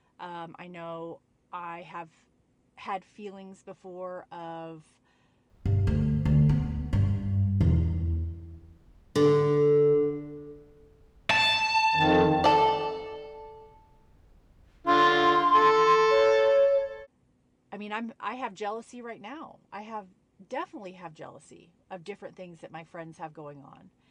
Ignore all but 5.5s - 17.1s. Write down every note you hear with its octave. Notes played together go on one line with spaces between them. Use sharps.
G2
D2
D2
B3
G2
E2
D3
A5
F2 D#3
A4 D5
D3 F4 C6
A4
C#5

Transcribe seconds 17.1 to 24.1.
I mean, I'm I have jealousy right now. I have definitely have jealousy of different things that my friends have going on.